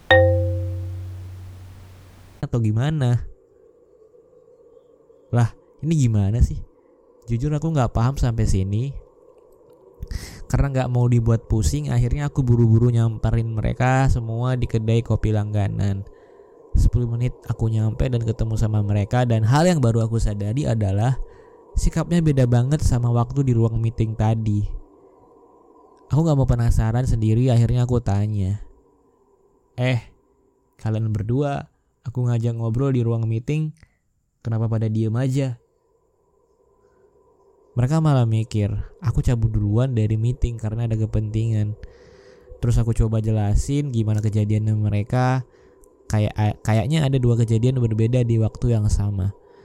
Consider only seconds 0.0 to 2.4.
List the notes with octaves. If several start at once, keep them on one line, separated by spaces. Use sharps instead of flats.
F#2 C5